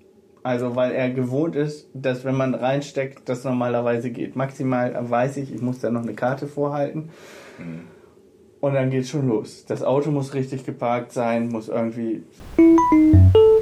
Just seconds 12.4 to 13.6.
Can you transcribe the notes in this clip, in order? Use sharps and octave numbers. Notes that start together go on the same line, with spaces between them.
E4
B5
D#4
F#2
A4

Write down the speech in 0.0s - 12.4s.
Also, weil er gewohnt ist, dass wenn man reinsteckt, das normalerweise geht. Maximal weiß ich, ich muss da noch eine Karte vorhalten. Mhm. Und dann geht's schon los. Das Auto muss richtig geparkt sein, muss irgendwie